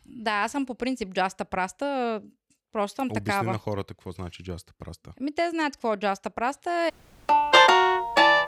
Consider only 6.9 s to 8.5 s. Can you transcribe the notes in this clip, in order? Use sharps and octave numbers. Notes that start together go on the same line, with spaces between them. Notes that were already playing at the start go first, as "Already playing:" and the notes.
D4
A#4 C5 D5 A5
F#4 A#4 F5
E3 D5 A5